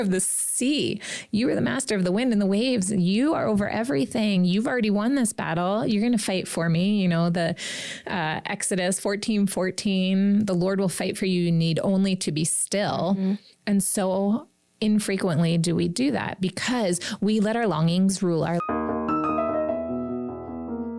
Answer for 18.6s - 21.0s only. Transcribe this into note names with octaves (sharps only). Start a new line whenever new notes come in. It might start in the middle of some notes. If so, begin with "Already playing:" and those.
Already playing: D#6
D#2
D#2
D#3 E6
D#2 D#6
E5
D#2 D#5
E2 E5
B2
B2
E2
E2
A#3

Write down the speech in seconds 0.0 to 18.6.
of the sea. You are the master of the wind and the waves. You are over everything. You've already won this battle. You're going to fight for me. You know, the uh, Exodus 14 14, the Lord will fight for you. You need only to be still. Mm-hmm. And so infrequently do we do that because we let our longings rule our